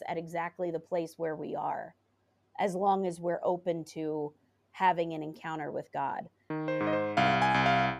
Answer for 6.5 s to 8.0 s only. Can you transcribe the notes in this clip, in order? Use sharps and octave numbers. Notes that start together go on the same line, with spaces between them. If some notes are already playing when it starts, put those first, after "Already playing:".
Already playing: D#3
C5
G#2
D#5
C5
C2 F5
G#5
C2
F5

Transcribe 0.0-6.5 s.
at exactly the place where we are, as long as we're open to having an encounter with God.